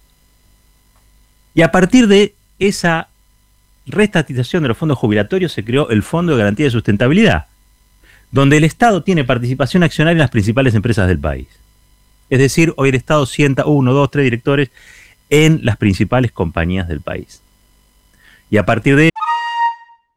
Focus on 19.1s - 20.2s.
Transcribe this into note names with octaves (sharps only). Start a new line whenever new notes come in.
A5
D#6
A#5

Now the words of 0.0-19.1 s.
Y a partir de esa restatización de los fondos jubilatorios se creó el Fondo de Garantía de Sustentabilidad, donde el Estado tiene participación accionaria en las principales empresas del país. Es decir, hoy el Estado sienta uno, dos, tres directores en las principales compañías del país. Y a partir de